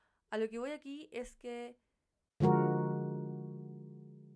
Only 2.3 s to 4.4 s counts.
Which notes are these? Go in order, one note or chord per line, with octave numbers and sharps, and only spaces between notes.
D3 F3 G#3 F#4 A#4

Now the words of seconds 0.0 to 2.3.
a lo que voy aquí es que